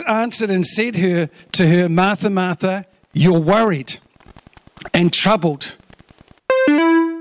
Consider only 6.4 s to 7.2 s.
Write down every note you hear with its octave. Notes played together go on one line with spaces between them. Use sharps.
C5
D4
E4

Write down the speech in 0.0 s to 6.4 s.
answered and said her, to her, Martha, Martha, you're worried and troubled.